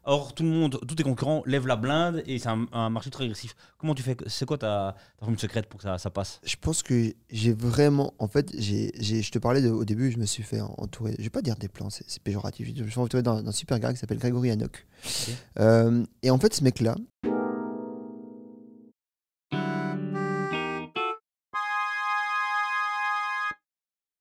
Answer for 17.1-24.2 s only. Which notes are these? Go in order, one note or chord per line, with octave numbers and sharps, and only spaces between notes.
A3 B3 D#4 G4 G#4 A#4
D3 F#3 G3 E4 F#5
G4
E2 D#4 A#4
F4 F#4 A4
G#5 C6 D#6